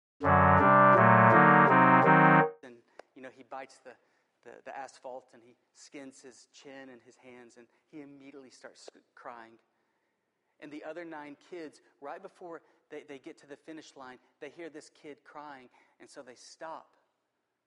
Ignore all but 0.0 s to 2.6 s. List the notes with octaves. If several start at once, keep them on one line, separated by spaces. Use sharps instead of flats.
F#2 D3 F#3
C3 G3 D4
A#2 F#3 A3
D3 F#3 A#3 D#4
C3 F#3 C4 D#4
D#3 F#3 C4 D#4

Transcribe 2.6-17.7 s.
and, you know, he bites the, the, the asphalt and he skins his chin and his hands and he immediately starts crying. And the other nine kids, right before they, they get to the finish line, they hear this kid crying. And so they stop